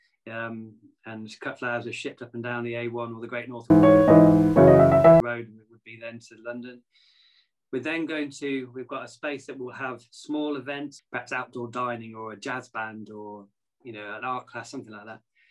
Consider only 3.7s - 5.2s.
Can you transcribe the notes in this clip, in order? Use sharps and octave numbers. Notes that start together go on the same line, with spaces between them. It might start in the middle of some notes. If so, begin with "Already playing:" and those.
Already playing: G#2 E3
C#5
G#2 E3 D#5
F#2 C#3 E3 C#5
D#5
E5
E5
E3 E5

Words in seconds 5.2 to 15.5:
Road, and it would be then to London. We're then going to, we've got a space that will have small events, perhaps outdoor dining or a jazz band or, you know, an art class, something like that.